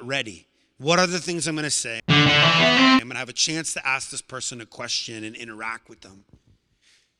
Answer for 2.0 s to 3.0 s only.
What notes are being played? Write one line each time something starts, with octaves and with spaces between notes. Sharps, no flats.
D3
D3
E3
B3
C4